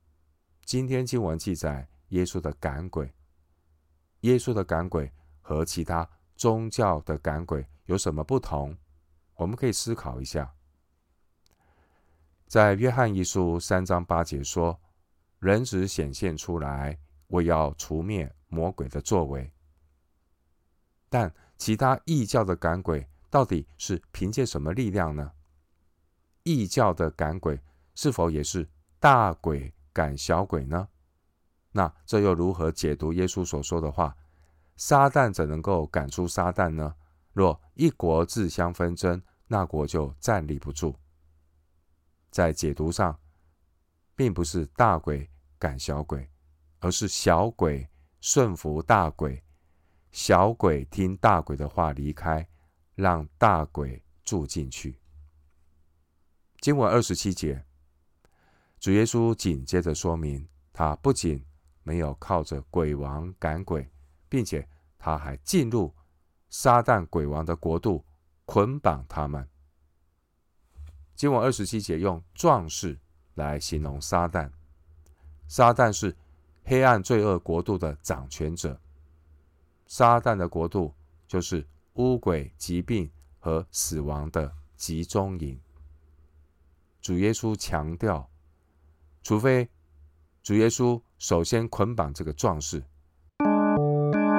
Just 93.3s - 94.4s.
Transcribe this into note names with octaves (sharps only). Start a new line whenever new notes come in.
G#3 D4
D3
G#3 D4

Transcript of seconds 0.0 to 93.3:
今天经文记载耶稣的赶鬼，耶稣的赶鬼和其他宗教的赶鬼有什么不同？我们可以思考一下。在约翰一书三章八节说：“人子显现出来，为要除灭魔鬼的作为。”但其他异教的赶鬼。到底是凭借什么力量呢？异教的赶鬼是否也是大鬼赶小鬼呢？那这又如何解读耶稣所说的话？撒旦怎能够赶出撒旦呢？若一国自相纷争，那国就站立不住。在解读上，并不是大鬼赶小鬼，而是小鬼顺服大鬼，小鬼听大鬼的话离开。让大鬼住进去。经文二十七节，主耶稣紧接着说明，他不仅没有靠着鬼王赶鬼，并且他还进入撒旦鬼王的国度，捆绑他们。经文二十七节用壮士来形容撒旦，撒旦是黑暗罪恶国度的掌权者，撒旦的国度就是。污鬼、疾病和死亡的集中营。主耶稣强调，除非主耶稣首先捆绑这个壮士，